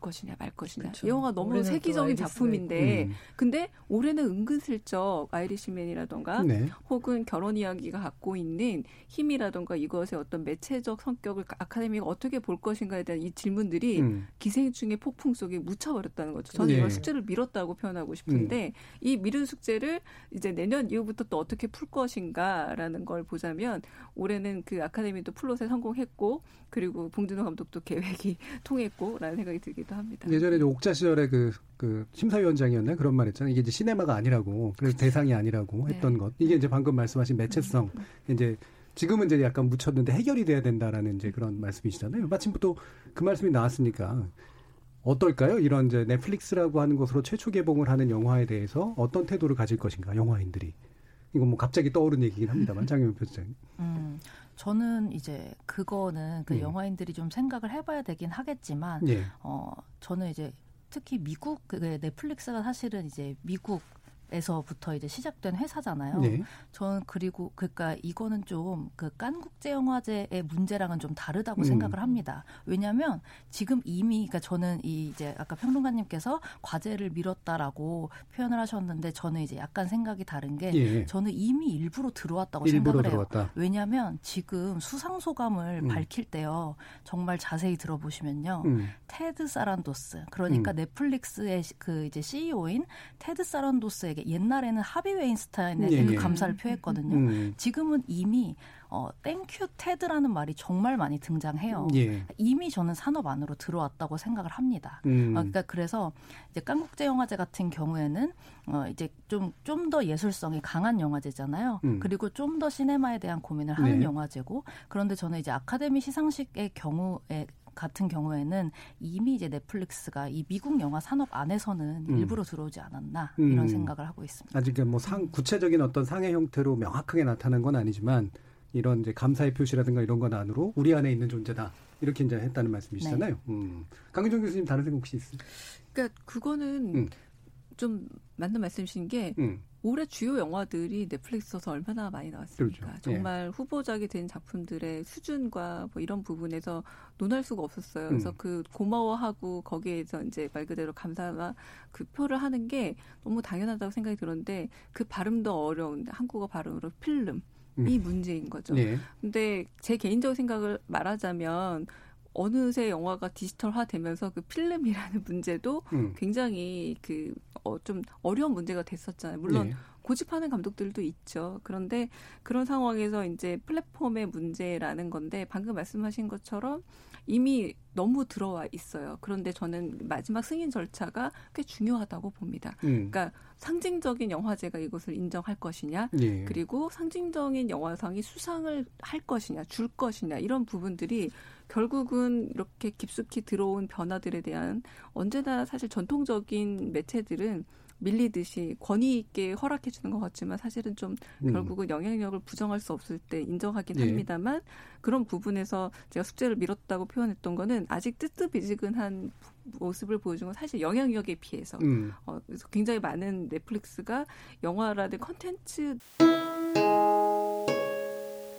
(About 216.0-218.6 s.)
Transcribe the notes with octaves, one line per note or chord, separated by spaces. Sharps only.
E4
G#3
C#5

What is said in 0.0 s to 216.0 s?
것이냐 말 것이냐. 그렇죠. 이 영화가 너무 세계적인 작품인데 음. 근데 올해는 은근슬쩍 아이리시 맨이라던가 네. 혹은 결혼 이야기가 갖고 있는 힘이라던가 이것의 어떤 매체적 성격을 아카데미가 어떻게 볼 것인가에 대한 이 질문들이 음. 기생충의 폭풍 속에 묻혀버렸다는 거죠. 저는 네. 이걸 숙제를 미뤘다고 표현하고 싶은데 음. 이 미룬 숙제를 이제 내년 이후부터 또 어떻게 풀 것인가라는 걸 보자면 올해는 그 아카데미도 플롯에 성공했고 그리고 봉준호 감독도 계획이 통했고라는 생각이 들기도 합니다. 예전에 옥자 시절에 그, 그 심사위원장이었나요? 그런 말 했잖아요. 이게 이제 시네마가 아니라고 그래서 대상이 아니라고 했던 네. 것. 이게 이제 방금 말씀하신 매체성 이제 지금은 이제 약간 묻혔는데 해결이 돼야 된다라는 이제 그런 말씀이시잖아요. 마침 또그 말씀이 나왔으니까 어떨까요? 이런 이제 넷플릭스라고 하는 것으로 최초 개봉을 하는 영화에 대해서 어떤 태도를 가질 것인가 영화인들이 이건 뭐 갑자기 떠오른 얘기긴 합니다만 장혜민 표수장님. 음, 저는 이제 그거는 그 음. 영화인들이 좀 생각을 해봐야 되긴 하겠지만, 예. 어 저는 이제 특히 미국 그 넷플릭스가 사실은 이제 미국 에서부터 이제 시작된 회사잖아요. 네. 저는 그리고 그러니까 이거는 좀그깐 국제 영화제의 문제랑은 좀 다르다고 음. 생각을 합니다. 왜냐하면 지금 이미 그러니까 저는 이 이제 아까 평론가님께서 과제를 미뤘다라고 표현을 하셨는데 저는 이제 약간 생각이 다른 게 예. 저는 이미 일부러 들어왔다고 일부러 생각을 해요. 들어왔다. 왜냐하면 지금 수상 소감을 음. 밝힐 때요 정말 자세히 들어보시면요 음. 테드 사란도스 그러니까 음. 넷플릭스의 그 이제 CEO인 테드 사란도스의 되게 옛날에는 하비 웨인스타인에게 예, 그 감사를 표했거든요. 음. 지금은 이미 어, Thank you Ted라는 말이 정말 많이 등장해요. 예. 이미 저는 산업 안으로 들어왔다고 생각을 합니다. 음. 어, 그러니까 그래서 이제 깐국제 영화제 같은 경우에는 어, 이제 좀좀더 예술성이 강한 영화제잖아요. 음. 그리고 좀더 시네마에 대한 고민을 하는 네. 영화제고 그런데 저는 이제 아카데미 시상식의 경우에 같은 경우에는 이미 이제 넷플릭스가 이 미국 영화 산업 안에서는 음. 일부로 들어오지 않았나 이런 음. 생각을 하고 있습니다. 아직 뭐상 구체적인 어떤 상의 형태로 명확하게 나타난 건 아니지만 이런 이제 감사의 표시라든가 이런 건 안으로 우리 안에 있는 존재다 이렇게 이제 했다는 말씀이시잖아요. 네. 음. 강윤정 교수님 다른 생각 혹시 있으세요? 그러니까 그거는 음. 좀 맞는 말씀이신 게 음. 올해 주요 영화들이 넷플릭스에서 얼마나 많이 나왔습니까? 그렇죠. 정말 예. 후보작이 된 작품들의 수준과 뭐 이런 부분에서 논할 수가 없었어요. 그래서 음. 그 고마워하고 거기에서 이제 말 그대로 감사가 그 표를 하는 게 너무 당연하다고 생각이 들었는데 그 발음도 어려운 한국어 발음으로 필름 이 음. 문제인 거죠. 예. 근데 제 개인적 생각을 말하자면 어느새 영화가 디지털화 되면서 그 필름이라는 문제도 음. 굉장히 그, 어, 좀 어려운 문제가 됐었잖아요. 물론 예. 고집하는 감독들도 있죠. 그런데 그런 상황에서 이제 플랫폼의 문제라는 건데 방금 말씀하신 것처럼 이미 너무 들어와 있어요. 그런데 저는 마지막 승인 절차가 꽤 중요하다고 봅니다. 음. 그러니까 상징적인 영화제가 이것을 인정할 것이냐, 예. 그리고 상징적인 영화상이 수상을 할 것이냐, 줄 것이냐 이런 부분들이 결국은 이렇게 깊숙이 들어온 변화들에 대한 언제나 사실 전통적인 매체들은 밀리듯이 권위 있게 허락해 주는 것 같지만 사실은 좀 음. 결국은 영향력을 부정할 수 없을 때 인정하긴 예. 합니다만 그런 부분에서 제가 숙제를 미뤘다고 표현했던 거는 아직 뜨뜻미지근한 모습을 보여준 건 사실 영향력에 비해서 음. 어, 굉장히 많은 넷플릭스가 영화라든 컨텐츠